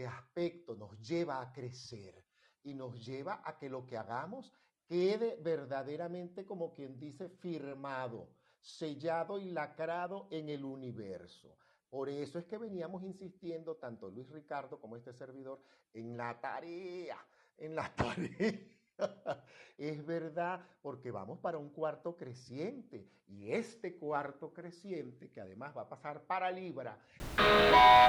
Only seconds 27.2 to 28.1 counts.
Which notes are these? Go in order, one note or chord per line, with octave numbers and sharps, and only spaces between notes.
G#4 B4 D#5
D#5 F#5 B5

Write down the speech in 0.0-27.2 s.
aspecto, nos lleva a crecer y nos lleva a que lo que hagamos quede verdaderamente como quien dice firmado, sellado y lacrado en el universo. Por eso es que veníamos insistiendo, tanto Luis Ricardo como este servidor, en la tarea, en la tarea. Es verdad, porque vamos para un cuarto creciente y este cuarto creciente, que además va a pasar para Libra,